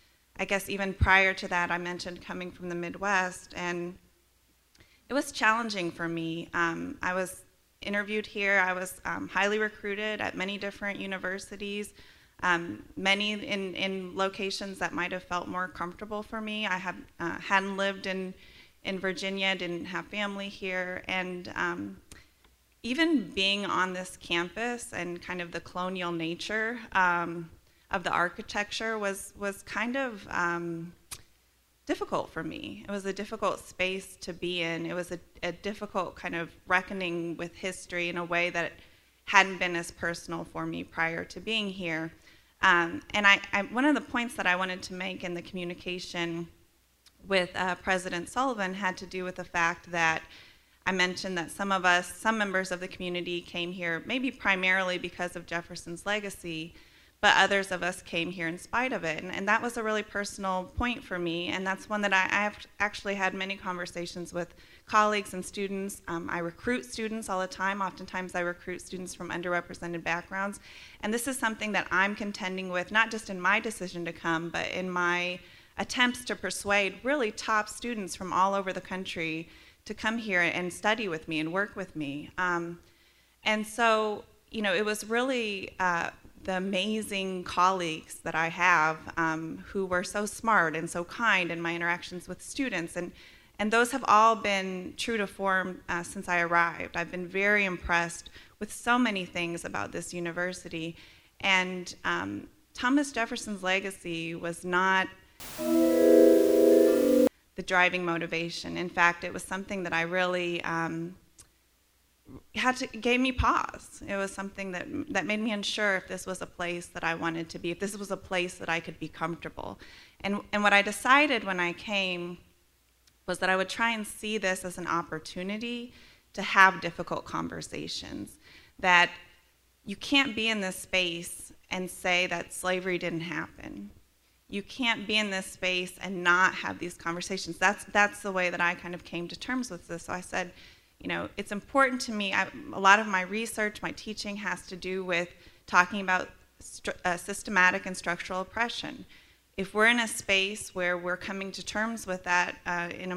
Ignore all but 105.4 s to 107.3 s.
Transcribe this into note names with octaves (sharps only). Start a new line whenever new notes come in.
B3 E4 D#5
E5
C5
B4
G#4
G4
G4
G#4
A4
C5
B3 D4 F4 B4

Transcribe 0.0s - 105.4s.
I guess even prior to that, I mentioned coming from the Midwest, and it was challenging for me. Um, I was interviewed here, I was um, highly recruited at many different universities, um, many in, in locations that might have felt more comfortable for me. I have, uh, hadn't lived in, in Virginia, didn't have family here, and um, even being on this campus and kind of the colonial nature um, of the architecture was was kind of um, difficult for me. It was a difficult space to be in. It was a, a, difficult kind of reckoning with history in a way that hadn't been as personal for me prior to being here. Um, and I, I, one of the points that I wanted to make in the communication with uh, President Sullivan had to do with the fact that I mentioned that some of us, some members of the community, came here maybe primarily because of Jefferson's legacy but others of us came here in spite of it. And, and that was a really personal point for me, and that's one that I, have actually had many conversations with colleagues and students. Um, I recruit students all the time. Oftentimes, I recruit students from underrepresented backgrounds. And this is something that I'm contending with, not just in my decision to come, but in my attempts to persuade really top students from all over the country to come here and study with me and work with me. Um, and so, you know, it was really uh, the amazing colleagues that I have um, who were so smart and so kind in my interactions with students and And those have all been true to form uh, since I arrived. I've been very impressed with so many things about this university. And um, Thomas Jefferson's legacy was not